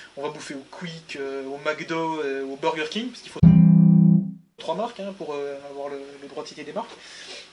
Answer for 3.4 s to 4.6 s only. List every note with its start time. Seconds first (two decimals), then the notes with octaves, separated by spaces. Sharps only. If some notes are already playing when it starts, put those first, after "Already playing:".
3.43 E3 G3 G#3 C4